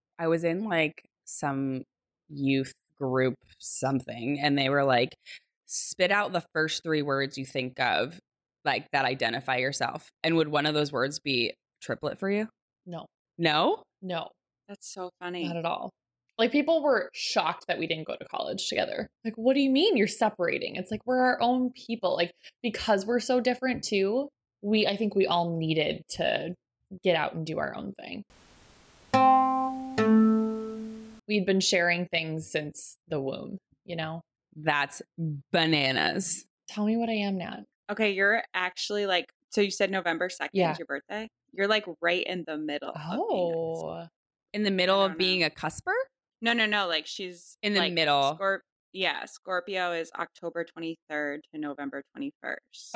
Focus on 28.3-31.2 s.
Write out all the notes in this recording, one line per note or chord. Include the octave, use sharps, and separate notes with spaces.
C4
A3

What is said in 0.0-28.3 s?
I was in like some youth group something and they were like, spit out the first three words you think of like that identify yourself. And would one of those words be triplet for you? No, No? no, That's so funny. not at all. Like people were shocked that we didn't go to college together. Like, what do you mean you're separating? It's like we're our own people. Like because we're so different too, we I think we all needed to get out and do our own thing.